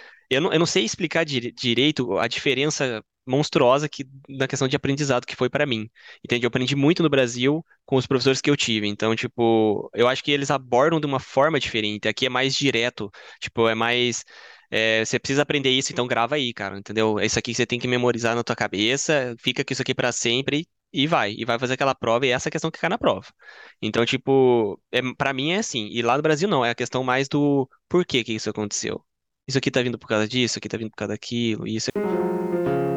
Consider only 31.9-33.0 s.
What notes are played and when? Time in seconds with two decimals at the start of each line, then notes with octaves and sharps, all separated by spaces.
31.96 G#3
32.04 F#3
32.12 F3
32.19 F#3
32.52 F3
32.66 C#3